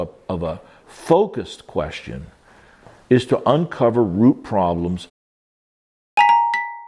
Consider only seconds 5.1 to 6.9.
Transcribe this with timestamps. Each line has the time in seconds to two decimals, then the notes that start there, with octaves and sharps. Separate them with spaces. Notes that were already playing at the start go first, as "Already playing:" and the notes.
6.17 G#5 A#5 B6
6.29 A#5
6.54 B6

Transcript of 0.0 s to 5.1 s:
a, of a focused question is to uncover root problems